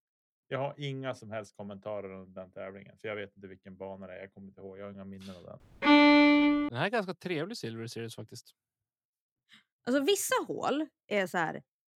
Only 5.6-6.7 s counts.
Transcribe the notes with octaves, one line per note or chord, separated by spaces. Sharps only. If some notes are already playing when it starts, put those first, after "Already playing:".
D4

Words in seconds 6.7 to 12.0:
Den här är ganska trevlig Silver Series faktiskt. Alltså vissa hål är så här